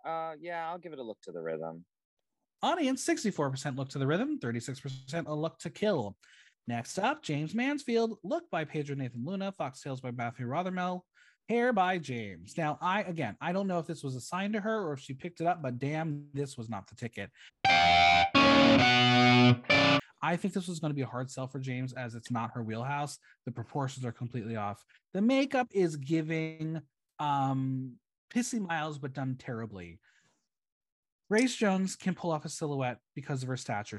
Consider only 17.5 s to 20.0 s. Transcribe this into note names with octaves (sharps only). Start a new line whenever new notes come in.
F5 G5
D#2 C#4
B2 F#5
C#3 D5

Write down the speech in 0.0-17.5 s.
Uh. Yeah. I'll give it a look to the rhythm. Audience 64% look to the rhythm, 36% a look to kill. Next up, Jaymes Mansfield, look by Pedro Nathan Luna, Fox Foxtails by Matthew Rothermel, hair by Jaymes. Now, I again, I don't know if this was assigned to her or if she picked it up, but damn, this was not the ticket.